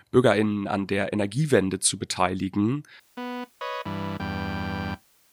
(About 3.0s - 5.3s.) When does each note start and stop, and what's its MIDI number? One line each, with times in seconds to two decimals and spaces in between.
3.17 3.44 59
3.61 3.82 71
3.61 3.82 73
3.61 3.82 75
3.86 4.17 43
3.86 4.17 52
4.20 4.94 40
4.20 4.94 43
4.20 4.94 79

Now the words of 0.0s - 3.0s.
BürgerInnen an der Energiewende zu beteiligen.